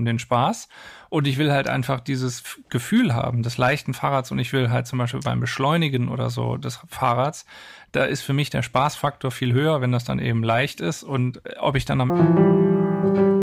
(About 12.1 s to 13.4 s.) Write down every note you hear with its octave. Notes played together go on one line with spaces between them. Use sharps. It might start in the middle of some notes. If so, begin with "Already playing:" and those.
Already playing: F3
E3
G3
G3
G3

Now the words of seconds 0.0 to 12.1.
den Spaß. Und ich will halt einfach dieses Gefühl haben des leichten Fahrrads. Und ich will halt zum Beispiel beim Beschleunigen oder so des Fahrrads, da ist für mich der Spaßfaktor viel höher, wenn das dann eben leicht ist. Und ob ich dann am